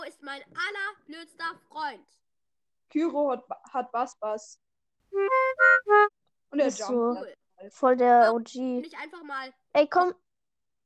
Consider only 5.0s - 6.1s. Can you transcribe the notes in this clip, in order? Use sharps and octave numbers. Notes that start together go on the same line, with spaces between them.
G4
C5 C6
C5 D#5 F6 F#6
G#4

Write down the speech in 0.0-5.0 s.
ist mein allerblödster Freund. Kyro hat, hat Bass Bass.